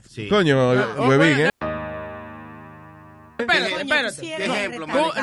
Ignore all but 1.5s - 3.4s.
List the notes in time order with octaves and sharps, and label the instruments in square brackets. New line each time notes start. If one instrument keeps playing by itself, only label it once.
[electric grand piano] D#2 [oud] G#2 D#5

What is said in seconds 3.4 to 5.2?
Espérate, espérate. ¿Qué ejemplo, Tú- marica?